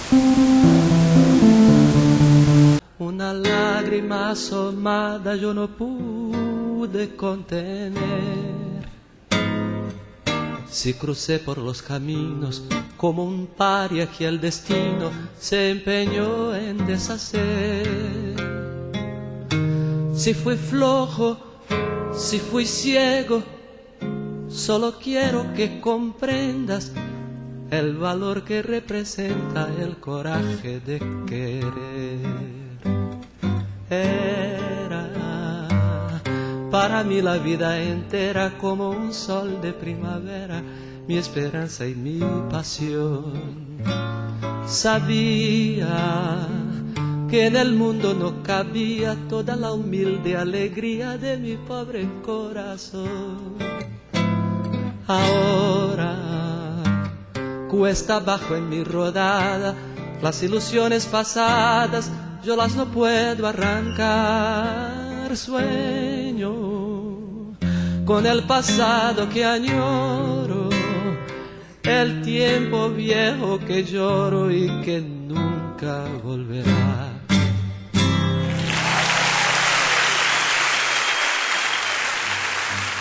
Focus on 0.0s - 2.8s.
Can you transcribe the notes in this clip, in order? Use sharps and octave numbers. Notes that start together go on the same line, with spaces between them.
C4
C4
E3
E3
C4
A3
D3
D3
D3
D3